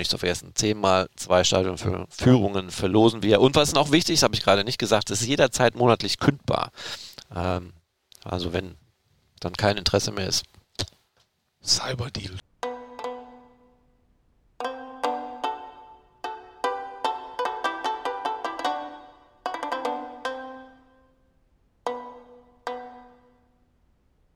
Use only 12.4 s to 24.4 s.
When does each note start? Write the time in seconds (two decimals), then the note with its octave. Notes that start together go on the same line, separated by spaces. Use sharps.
12.63 B3
12.99 A3
13.04 B3
14.60 B3
14.64 C4
15.03 B3 D4
15.44 F#4 A4
16.24 F#4 A4
16.64 G4 B4
17.04 F#4 A4
17.39 B4
17.45 F#4 A4
17.64 E4 G4
17.84 F#4 A4
18.05 G4 B4
18.25 F#4 A4
18.44 E4 G4
18.59 E4
18.65 D4 F#4
19.46 F#4
19.54 E4
19.63 D4
19.72 C4 E4
19.85 B3 D4
20.25 C4
21.86 B3
22.67 B3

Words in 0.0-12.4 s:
nicht zu vergessen. Zehnmal zwei Stadionführungen verlosen wir. Und was noch wichtig ist, habe ich gerade nicht gesagt, ist jederzeit monatlich kündbar. Ähm, also, wenn dann kein Interesse mehr ist. Cyberdeal,